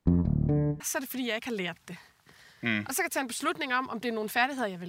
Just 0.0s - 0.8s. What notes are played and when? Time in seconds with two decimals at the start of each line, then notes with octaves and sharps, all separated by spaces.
0.07 F2
0.25 D1
0.49 D3